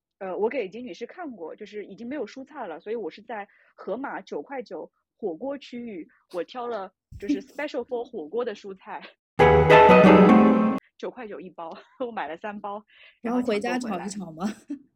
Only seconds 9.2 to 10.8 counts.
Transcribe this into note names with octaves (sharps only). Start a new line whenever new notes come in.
D#2 G#4 B4 F#5
G#4 B4 D#5 E5 G5 A5
F#3 B4 D#5
F#3 G3 D#4 G#4 A4
A3 C4